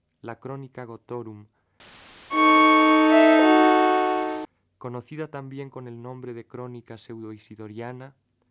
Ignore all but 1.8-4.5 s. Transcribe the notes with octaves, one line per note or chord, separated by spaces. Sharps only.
D#4 A4 C#6
E5
F#4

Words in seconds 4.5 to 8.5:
conocida también con el nombre de crónica pseudo-isidoriana,